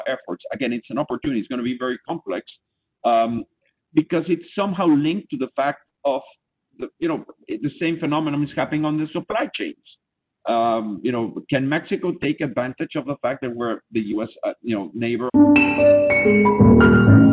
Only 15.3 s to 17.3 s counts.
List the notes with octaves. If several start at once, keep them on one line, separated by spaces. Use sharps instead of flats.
D4
E7
D5
C#7
G#3
B5
D#1
F6
A1